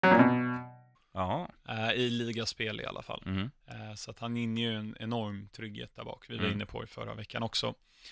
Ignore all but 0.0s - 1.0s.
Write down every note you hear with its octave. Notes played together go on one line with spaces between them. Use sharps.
F#3
A#2
B2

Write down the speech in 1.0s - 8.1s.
Ja. Eh, I ligaspel i alla fall. Mm. Eh, så att han inger ju en enorm trygghet där bak. Vi var Mm. inne på det förra veckan också.